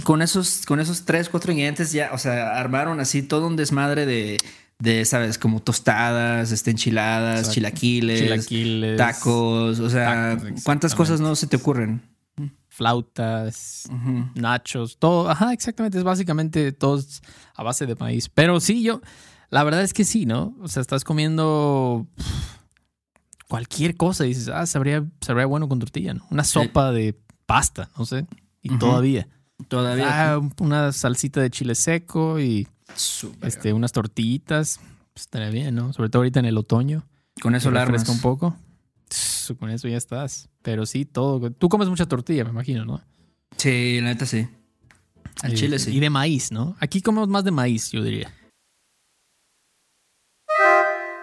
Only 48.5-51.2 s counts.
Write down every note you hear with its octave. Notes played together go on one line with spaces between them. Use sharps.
F4 G4 D#5 E5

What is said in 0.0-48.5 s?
con esos, con esos tres, cuatro ingredientes ya, o sea, armaron así todo un desmadre de, de ¿sabes? Como tostadas, este, enchiladas, Exacto. chilaquiles, Chilaquiles, tacos, o sea, Tacos, ¿cuántas cosas no se te ocurren? flautas, nachos, todo. Ajá, exactamente. Es básicamente todos a base de maíz. Pero sí, yo, la verdad es que sí, ¿no? O sea, estás comiendo cualquier cosa y dices, ah, sabría, sabría bueno con tortilla, ¿no? Una sopa de pasta, no sé. Y todavía. Todavía. Ah, una salsita de chile seco y Súper. este, unas tortillitas. Pues estaría bien, ¿no? Sobre todo ahorita en el otoño. con eso la refresca un poco. Con eso ya estás. Pero sí, todo. Tú comes mucha tortilla, me imagino, ¿no? Sí, la neta sí. Al chile sí. Y de maíz, ¿no? Aquí comemos más de maíz, yo diría.